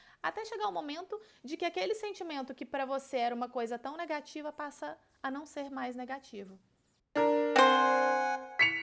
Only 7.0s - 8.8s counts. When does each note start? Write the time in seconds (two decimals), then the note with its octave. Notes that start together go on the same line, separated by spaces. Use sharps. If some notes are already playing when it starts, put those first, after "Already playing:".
7.16 D4 A#4
7.56 C4 C5 F#5 G#5
8.59 B6 C#7 F7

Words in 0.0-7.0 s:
Até chegar o momento de que aquele sentimento que para você era uma coisa tão negativa passa a não ser mais negativo.